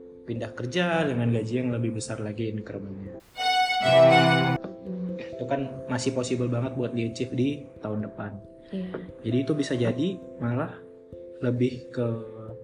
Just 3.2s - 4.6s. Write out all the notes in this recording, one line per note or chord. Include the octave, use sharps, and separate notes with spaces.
F#5
C3 E3 E5
F#5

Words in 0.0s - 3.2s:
pindah kerja dengan gaji yang lebih besar lagi increment-nya.